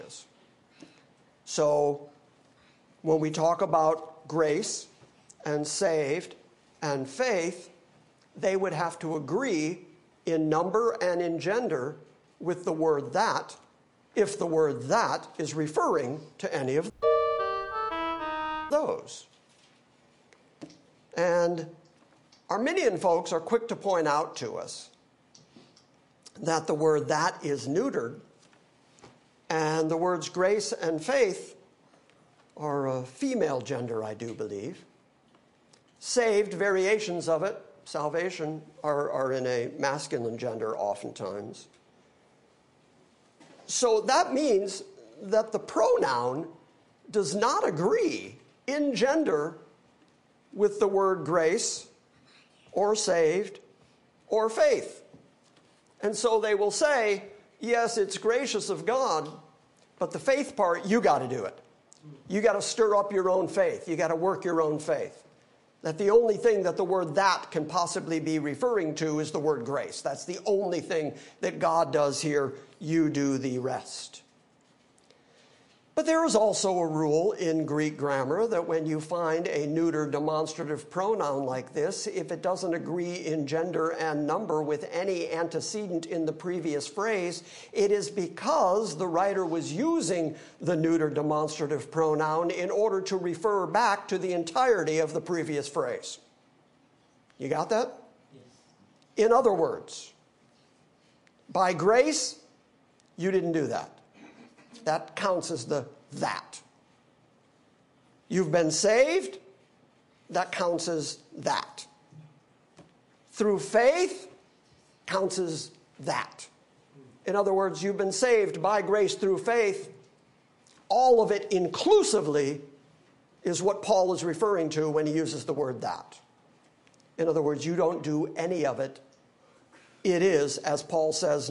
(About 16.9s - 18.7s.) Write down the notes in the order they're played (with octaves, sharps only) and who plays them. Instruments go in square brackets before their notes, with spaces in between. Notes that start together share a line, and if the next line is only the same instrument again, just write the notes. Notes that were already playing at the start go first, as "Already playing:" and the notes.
[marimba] A#4 D#5 [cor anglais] D5
[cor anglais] G4
A4
E4
D#4